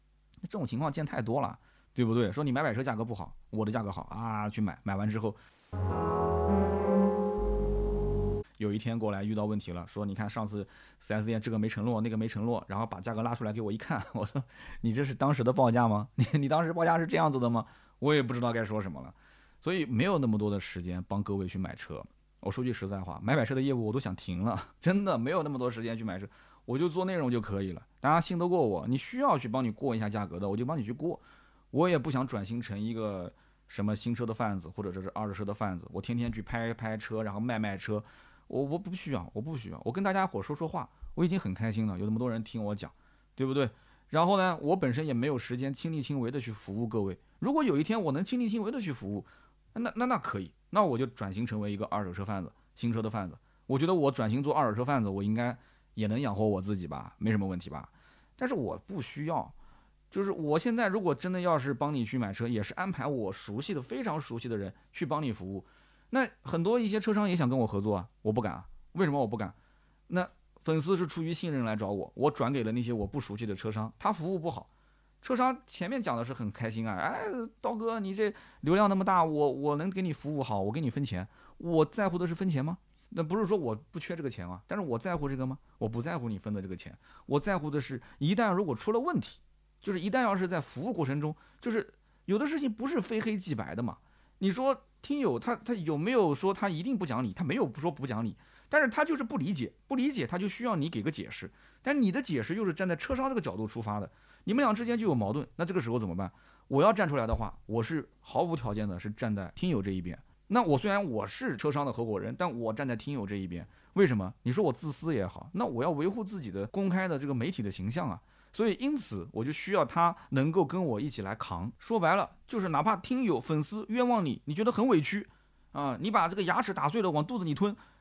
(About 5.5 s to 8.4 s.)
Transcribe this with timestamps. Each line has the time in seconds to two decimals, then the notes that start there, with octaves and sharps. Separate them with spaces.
5.73 F#2 G#3
5.89 E2 E3 F#3 G#3
6.48 G3
6.80 C5
7.38 G1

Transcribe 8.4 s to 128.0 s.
有一天过来遇到问题了，说你看上次 4S 店这个没承诺，那个没承诺，然后把价格拉出来给我一看， 我说 你这是当时的报价吗？你 你当时报价是这样子的吗？我也不知道该说什么了，所以没有那么多的时间帮各位去买车。我说句实在话，买买车的业务我都想停了， 真的没有那么多时间去买车，我就做内容就可以了。大家信得过我，你需要去帮你过一下价格的，我就帮你去过。我也不想转型成一个什么新车的贩子，或者说是二手车的贩子，我天天去拍拍车，然后卖卖车，我我不需要，我不需要。我跟大家伙说说话，我已经很开心了，有那么多人听我讲，对不对？然后呢，我本身也没有时间亲力亲为的去服务各位。如果有一天我能亲力亲为的去服务，那那那可以。那我就转型成为一个二手车贩子，新车的贩子。我觉得我转型做二手车贩子，我应该也能养活我自己吧，没什么问题吧？但是我不需要，就是我现在如果真的要是帮你去买车，也是安排我熟悉的、非常熟悉的人去帮你服务。那很多一些车商也想跟我合作啊，我不敢啊。为什么我不敢？那粉丝是出于信任来找我，我转给了那些我不熟悉的车商，他服务不好。车商前面讲的是很开心啊，哎，刀哥，你这流量那么大，我我能给你服务好，我给你分钱，我在乎的是分钱吗？那不是说我不缺这个钱啊，但是我在乎这个吗？我不在乎你分的这个钱，我在乎的是，一旦如果出了问题，就是一旦要是在服务过程中，就是有的事情不是非黑即白的嘛。你说听友他他有没有说他一定不讲理？他没有不说不讲理，但是他就是不理解，不理解他就需要你给个解释，但你的解释又是站在车商这个角度出发的。你们俩之间就有矛盾，那这个时候怎么办？我要站出来的话，我是毫无条件的，是站在听友这一边。那我虽然我是车商的合伙人，但我站在听友这一边，为什么？你说我自私也好，那我要维护自己的公开的这个媒体的形象啊。所以因此，我就需要他能够跟我一起来扛。说白了，就是哪怕听友粉丝冤枉你，你觉得很委屈啊，你把这个牙齿打碎了往肚子里吞，